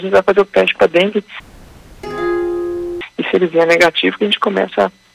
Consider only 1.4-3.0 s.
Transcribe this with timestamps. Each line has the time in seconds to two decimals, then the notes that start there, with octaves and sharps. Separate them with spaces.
2.03 G#4
2.10 C4
2.18 F4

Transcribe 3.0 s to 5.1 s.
e se ele vier negativo, a gente começa a,